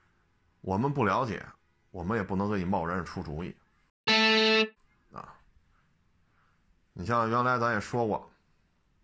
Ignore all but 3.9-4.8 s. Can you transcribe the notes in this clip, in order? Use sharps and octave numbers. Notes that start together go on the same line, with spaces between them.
A3 A4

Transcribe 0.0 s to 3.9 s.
我们不了解，我们也不能给你贸然出主意，